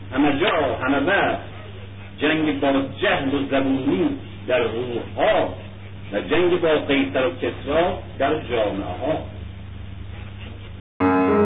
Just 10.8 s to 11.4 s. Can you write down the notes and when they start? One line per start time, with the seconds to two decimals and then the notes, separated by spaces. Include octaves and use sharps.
11.00 F#2
11.28 G#3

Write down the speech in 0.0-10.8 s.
همه جا همه وقت جنگ با جهل و زبونی در روحها و جنگ با قیصر و کسرا در جامعه ها